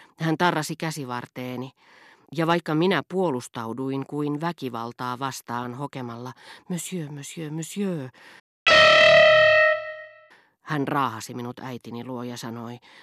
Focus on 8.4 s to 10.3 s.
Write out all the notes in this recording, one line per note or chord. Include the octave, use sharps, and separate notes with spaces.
D#5 E5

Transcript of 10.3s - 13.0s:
hän raahasi minut äitini luo ja sanoi,